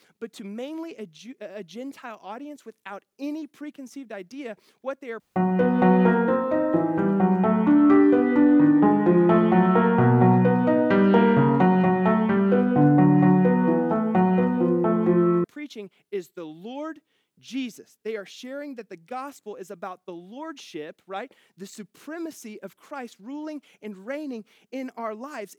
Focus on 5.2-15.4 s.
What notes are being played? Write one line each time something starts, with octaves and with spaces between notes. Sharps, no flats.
F#3
B3
F#3
A#3
C4
D#4
E3
G3
F#3
A3
D4
G4
B3
D4
D#3
G#3
F3
A3
F#3
A#3
B2
F#3
B3
D#4
G3
A#3
C#3
F#3
F#3
A3
G3
B3
D3
F#3
F#3
B3
E3
A3
F#3
B3
F3
A3
F3